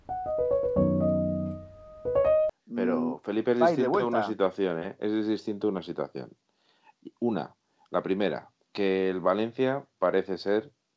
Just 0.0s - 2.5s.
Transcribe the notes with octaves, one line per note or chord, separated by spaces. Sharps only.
F#5
D#5
B4
C#5
B4
F#2 D#3 B3 D#4 C#5
D#5
B4
C#5
D#5